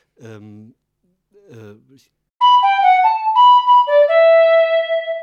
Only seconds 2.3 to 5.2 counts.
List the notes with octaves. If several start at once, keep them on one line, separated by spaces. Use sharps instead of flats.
B5
G5
F#5
A5
B5
B5
D5
E5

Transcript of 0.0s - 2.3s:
ähm, äh,